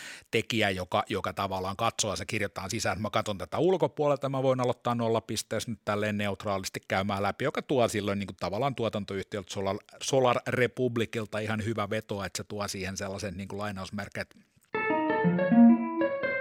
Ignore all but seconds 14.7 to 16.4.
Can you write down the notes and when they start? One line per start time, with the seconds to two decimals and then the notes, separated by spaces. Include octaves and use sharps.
14.75 A4
14.90 D#4
15.10 A4
15.24 F3
15.39 C#5
15.51 A#3
15.69 E4
16.01 C#5
16.23 C5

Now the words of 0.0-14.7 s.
tekijä, joka, joka tavallaan katsoo ja se kirjoittaa sisään, että mä katson tätä ulkopuolelta, mä voin aloittaa nollapisteessä nyt tälleen neutraalisti käymään läpi, joka tuo silloin niin kuin tavallaan tuotantoyhtiöltä Solar, Solar Republicilta ihan hyvä veto, että se tuo siihen sellaisen niin kuin lainausmerkit,